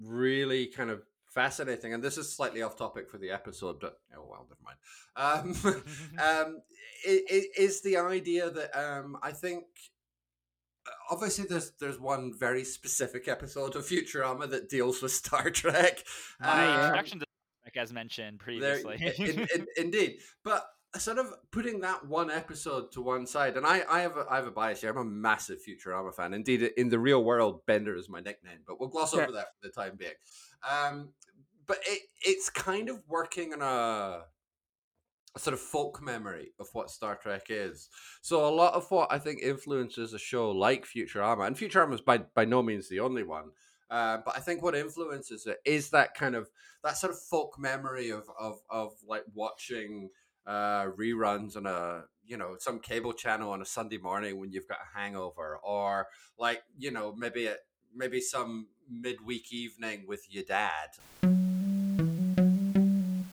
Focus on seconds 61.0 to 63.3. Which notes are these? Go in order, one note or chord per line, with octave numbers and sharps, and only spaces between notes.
F#3
G3
E3
F#3
F#3
G3
G3
F#3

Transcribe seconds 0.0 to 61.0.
really kind of fascinating, and this is slightly off topic for the episode, but oh well, never mind. Um, um, it, it is the idea that um, I think obviously there's there's one very specific episode of Futurama that deals with Star Trek. My uh, introduction to Trek, as mentioned previously. in, in, indeed, but sort of putting that one episode to one side, and I, I have a, I have a bias here. I'm a massive Futurama fan. Indeed, in the real world, Bender is my nickname, but we'll gloss over that for the time being. Um, but it it's kind of working on a a sort of folk memory of what Star Trek is. So a lot of what I think influences a show like Futurama, and Futurama is by by no means the only one. Uh, but I think what influences it is that kind of that sort of folk memory of of of like watching uh, reruns on a you know some cable channel on a Sunday morning when you've got a hangover, or like you know maybe it maybe some midweek evening with your dad